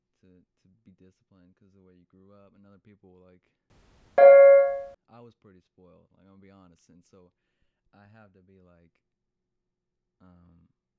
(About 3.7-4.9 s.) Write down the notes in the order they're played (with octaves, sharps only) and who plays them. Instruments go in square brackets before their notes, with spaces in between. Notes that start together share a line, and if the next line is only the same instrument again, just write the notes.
[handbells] C#5 F5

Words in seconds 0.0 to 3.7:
to to be disciplined because of the way you grew up and other people like